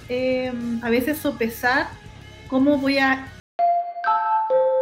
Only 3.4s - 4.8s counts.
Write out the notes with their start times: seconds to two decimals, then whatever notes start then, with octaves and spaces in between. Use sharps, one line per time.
3.59 F5
4.04 A5 E6 G6
4.50 C5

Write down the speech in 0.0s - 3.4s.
em, a veces sopesar cómo voy a